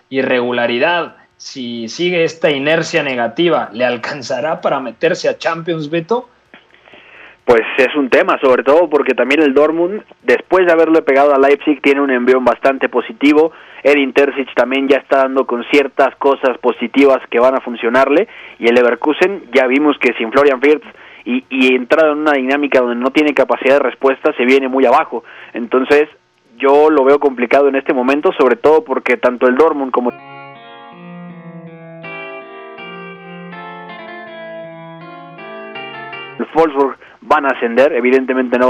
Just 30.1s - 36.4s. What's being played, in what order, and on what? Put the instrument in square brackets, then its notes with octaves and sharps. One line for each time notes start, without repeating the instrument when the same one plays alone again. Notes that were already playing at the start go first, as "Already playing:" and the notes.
Already playing: [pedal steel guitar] C#3 F4
C#4
A#3
F3
E3
E3
C#4 E4 G4
A#3
F3 G4 A#4
F3
C#4 F4 A4
A3 F4
E4
F4
E3 E4
E3
C#4 F4
A3 E4 G4
C#3 G4 A#4
F4 A4
C#3 G4 A#4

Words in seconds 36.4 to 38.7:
el Wolfsburg van a ascender, evidentemente no